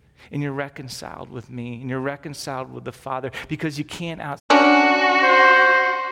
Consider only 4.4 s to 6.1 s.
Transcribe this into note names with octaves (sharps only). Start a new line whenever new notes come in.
C#4 D4 F#4
C5